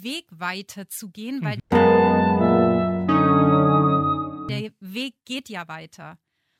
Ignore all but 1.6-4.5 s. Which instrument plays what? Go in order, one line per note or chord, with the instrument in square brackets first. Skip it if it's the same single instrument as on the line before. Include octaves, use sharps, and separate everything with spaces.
[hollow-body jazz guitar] F#2 A#3 [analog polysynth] G#3 B3 [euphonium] A#4 [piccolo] A5
[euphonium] A#2 [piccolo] E5
[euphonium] D3 [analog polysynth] C#4 D#4 [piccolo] D#6